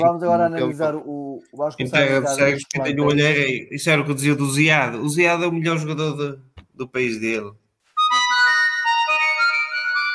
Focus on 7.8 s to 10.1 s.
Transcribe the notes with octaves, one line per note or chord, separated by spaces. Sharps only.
D#6
B5
F#6
A#6
A#6
A#5
D#5
C#7
F6
D7
F#6
D6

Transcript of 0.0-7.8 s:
Vamos agora analisar o. Vamos quem pega de cegos, quem tem o olho é. Isso era o que eu dizia do Ziad. O Ziad é o melhor jogador do, do país dele.